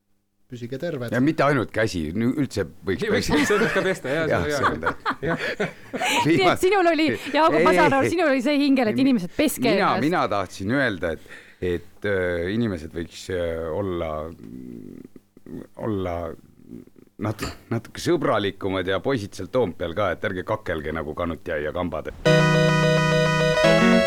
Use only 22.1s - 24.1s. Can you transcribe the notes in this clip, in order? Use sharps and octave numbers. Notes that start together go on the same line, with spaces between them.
D#3 F#3 B4 D#5
D#5
E3 G#3 C#5 E5
F#3 A#3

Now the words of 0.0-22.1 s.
püsige terved ja. mitte ainult käsi, üldse võiks võiks üldse ka pesta, jaa, hea. ta. nii et sinul oli, Jaagup, ma saan aru, sinul oli see hingel, et inimesed peske mina, mina tahtsin öelda, et, et äh, inimesed võiks äh, olla, olla natuke, natuke sõbralikumad ja poisid seal Toompeal ka, et ärge kakelge nagu kanutjai ja kambad,